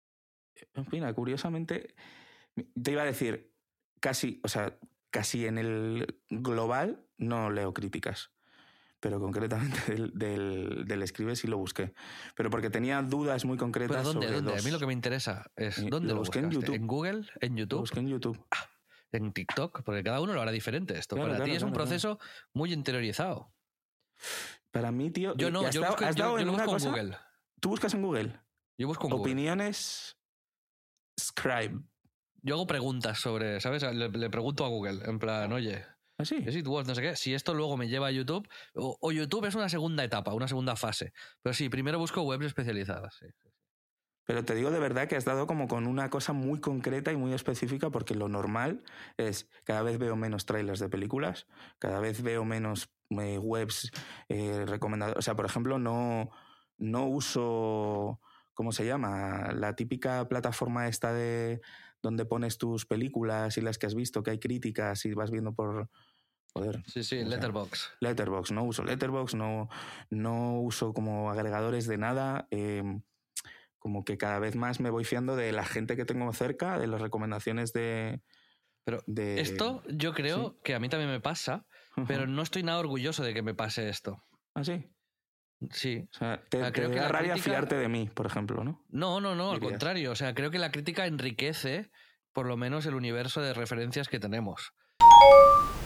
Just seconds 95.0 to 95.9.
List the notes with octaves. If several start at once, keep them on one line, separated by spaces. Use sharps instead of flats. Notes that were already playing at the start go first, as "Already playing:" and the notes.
A#5
G#5
C#5
D6